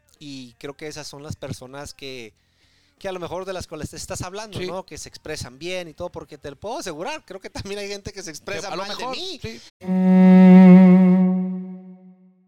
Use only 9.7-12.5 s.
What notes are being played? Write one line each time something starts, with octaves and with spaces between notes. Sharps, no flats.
F#3